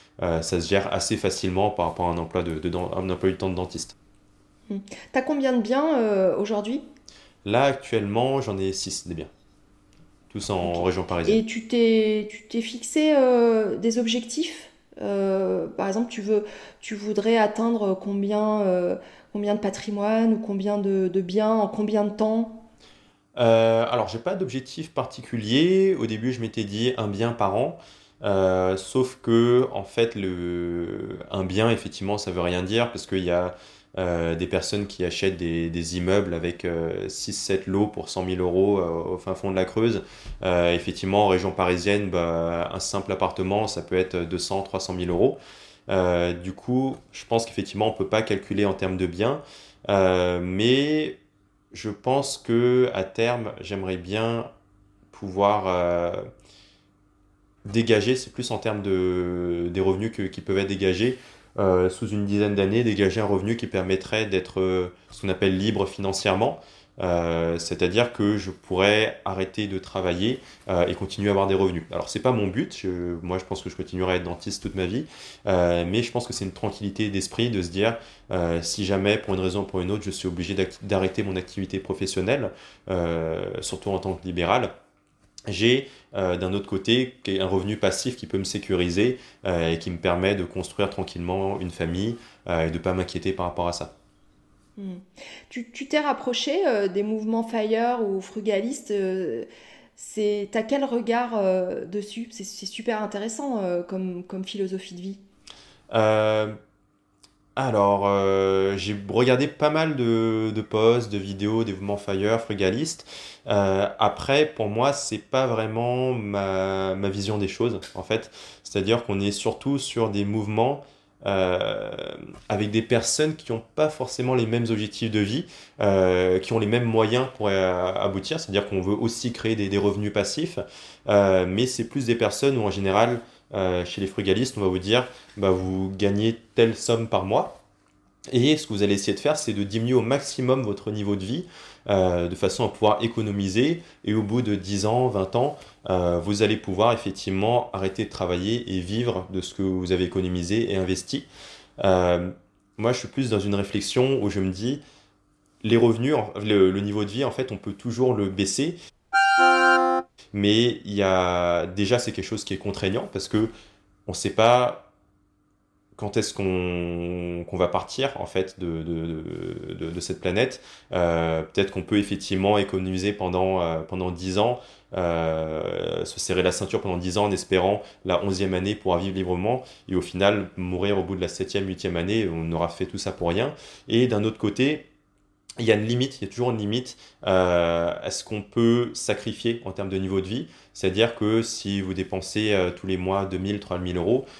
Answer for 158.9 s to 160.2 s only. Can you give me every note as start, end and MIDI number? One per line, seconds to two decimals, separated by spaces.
159.14 159.76 79
159.14 159.76 89
159.39 159.99 60
159.39 159.99 65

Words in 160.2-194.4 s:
mais il y a déjà c'est quelque chose qui est contraignant parce que on ne sait pas quand est-ce qu'on va partir en fait de, cette planète. Euh, Peut-être qu'on peut effectivement économiser pendant, euh, pendant 10 ans, euh, se serrer la ceinture pendant 10 ans en espérant la 11e année pour vivre librement et au final mourir au bout de la 7e, 8e année, on aura fait tout ça pour rien. Et d'un autre côté, il y a une limite, il y a toujours une limite euh, à ce qu'on peut sacrifier en termes de niveau de vie. C'est-à-dire que si vous dépensez euh, tous les mois 2000, 3000 euros,